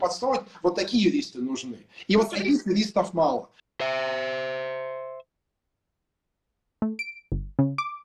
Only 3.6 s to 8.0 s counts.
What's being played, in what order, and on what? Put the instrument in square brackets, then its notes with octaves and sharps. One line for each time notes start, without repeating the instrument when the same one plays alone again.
[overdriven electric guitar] C5 E5
[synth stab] A3
D7
G1
C#3
D6